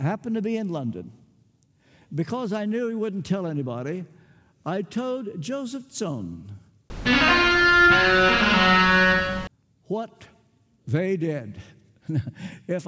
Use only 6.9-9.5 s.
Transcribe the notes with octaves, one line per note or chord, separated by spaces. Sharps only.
B3
C#4
D#4
F4
F#3
A#3
G#3
F#3